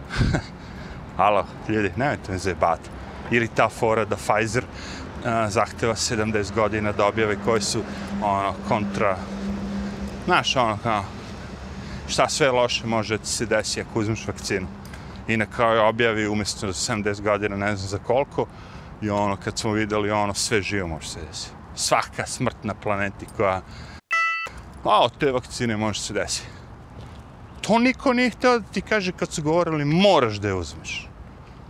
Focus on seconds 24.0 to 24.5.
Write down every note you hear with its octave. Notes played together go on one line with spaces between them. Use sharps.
E6 B6 E7